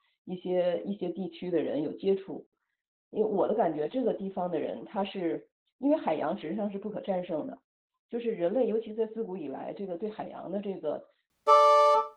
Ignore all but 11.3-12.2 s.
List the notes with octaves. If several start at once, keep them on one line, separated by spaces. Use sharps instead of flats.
A4 D5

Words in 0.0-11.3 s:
一些一些地区的人有接触。因为我的感觉，这个地方的人，他是因为海洋实际上是不可战胜的，就是人类尤其在自古以来，这个对海洋的这个，